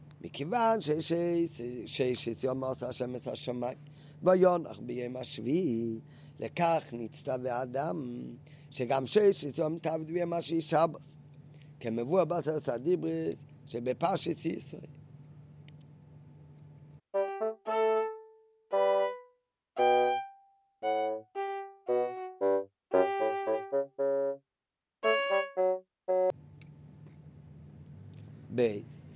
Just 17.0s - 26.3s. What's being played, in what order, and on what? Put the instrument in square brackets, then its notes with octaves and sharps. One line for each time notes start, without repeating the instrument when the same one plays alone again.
[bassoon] G3 [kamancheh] G4
[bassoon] A3
[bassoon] A3 [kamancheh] A4
[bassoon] G3 [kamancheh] B4
[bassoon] B2 [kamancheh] G5
[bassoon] A2 [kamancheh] F#5
[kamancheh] G4
[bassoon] B2 [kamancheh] F#4
[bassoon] G2
[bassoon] F#2 [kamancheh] G4
[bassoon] A2
A2
C#3
C#3
[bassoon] A3 [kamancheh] C#5
[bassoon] G3
F#3
F#3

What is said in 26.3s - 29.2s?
בית,